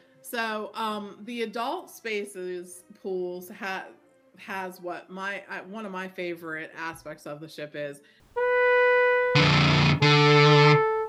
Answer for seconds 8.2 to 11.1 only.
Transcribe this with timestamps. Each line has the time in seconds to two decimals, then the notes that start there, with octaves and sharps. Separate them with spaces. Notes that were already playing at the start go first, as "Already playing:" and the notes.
8.38 B4
9.35 F2 D3
10.02 D3 A4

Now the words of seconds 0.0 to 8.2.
So um, the adult spaces pools ha- has what my I, one of my favorite aspects of the ship is,